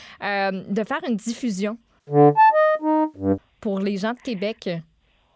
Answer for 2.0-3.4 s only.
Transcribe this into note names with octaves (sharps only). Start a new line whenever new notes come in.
D3
A5
D#5
D#4
G2